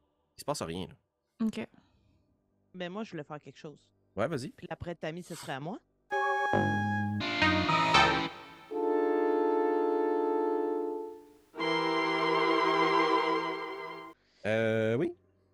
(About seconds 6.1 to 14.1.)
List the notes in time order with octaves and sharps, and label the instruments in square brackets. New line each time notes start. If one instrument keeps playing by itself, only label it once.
[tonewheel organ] G4 C#5 [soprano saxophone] G#5
[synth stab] G1 [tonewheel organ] G#2
[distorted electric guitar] D4 F4
[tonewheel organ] F#2 [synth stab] D#4
[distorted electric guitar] E3 C#4 [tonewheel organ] D#5 E5 D#6 [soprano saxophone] A#5
[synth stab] C#2 A4 G5
[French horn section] D4 D#4 F4 G#4 A4
[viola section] E3 E4 G4 A#4 C6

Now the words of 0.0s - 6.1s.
il se passe rien. Là. OK. Ben, moi, je voulais faire quelque chose. Ouais, vas-y. Puis l'après Tammy, ce serait à moi?